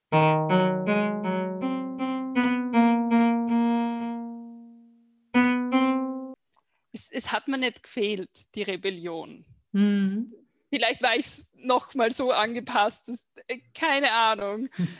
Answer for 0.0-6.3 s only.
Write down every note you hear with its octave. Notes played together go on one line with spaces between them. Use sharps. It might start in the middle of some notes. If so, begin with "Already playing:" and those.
D#3
F#3
G#3
F#3
C4
C4
B3
A#3
A#3
A#3
B3
C4